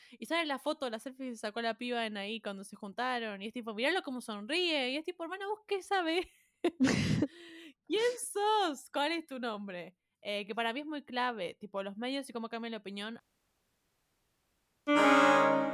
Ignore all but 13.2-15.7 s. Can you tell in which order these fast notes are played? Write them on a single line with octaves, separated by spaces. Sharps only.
D4 D#3 G#3 C#4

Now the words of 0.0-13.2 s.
Y sale la foto, la selfie que se sacó la piba en ahí cuando se juntaron. Y es tipo, miralo cómo sonríe. Y es tipo, hermana, ¿vos qué sabés? ¿Quién sos? ¿Cuál es tu nombre? Eh, que para mí es muy clave, tipo los medios y cómo cambian la opinión